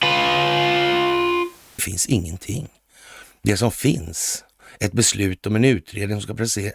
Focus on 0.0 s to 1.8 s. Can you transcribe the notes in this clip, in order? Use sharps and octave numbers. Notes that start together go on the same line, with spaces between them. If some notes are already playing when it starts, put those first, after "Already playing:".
F4 B4